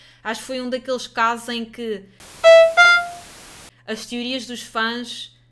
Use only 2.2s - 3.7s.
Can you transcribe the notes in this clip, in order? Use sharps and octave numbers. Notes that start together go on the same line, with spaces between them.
E5
F5